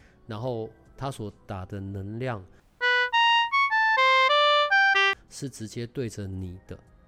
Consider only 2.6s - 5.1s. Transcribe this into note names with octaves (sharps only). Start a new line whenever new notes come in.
B4
A#5
C#6
A5
C5
D5
G5
G4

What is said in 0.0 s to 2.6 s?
然后它所打的能量